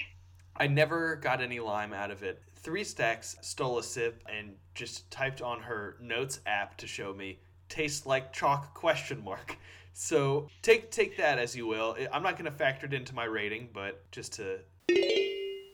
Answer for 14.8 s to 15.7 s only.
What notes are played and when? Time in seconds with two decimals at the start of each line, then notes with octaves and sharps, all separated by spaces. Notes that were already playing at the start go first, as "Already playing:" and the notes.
14.89 F4
14.96 G4
15.03 C#5
15.09 A4
15.16 G4